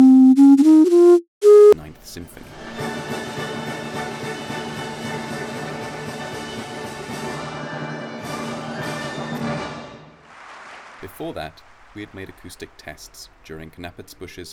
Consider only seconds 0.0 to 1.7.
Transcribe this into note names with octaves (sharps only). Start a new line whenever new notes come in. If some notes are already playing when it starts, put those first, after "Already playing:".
Already playing: C4
C#4
C#4
D#4
F#4
F4
G#4